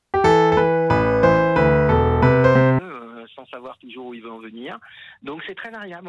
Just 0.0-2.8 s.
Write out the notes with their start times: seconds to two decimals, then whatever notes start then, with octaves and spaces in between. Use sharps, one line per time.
0.14 G4
0.24 E3 A4
0.52 A4
0.57 E3 B4
0.90 A1 B4
1.23 E3 C5
1.56 D2 B4
1.89 E1 A4
2.22 C3 B4
2.44 C5
2.55 C3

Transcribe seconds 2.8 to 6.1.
euh, sans savoir toujours où il veut en venir. Donc c'est très variable.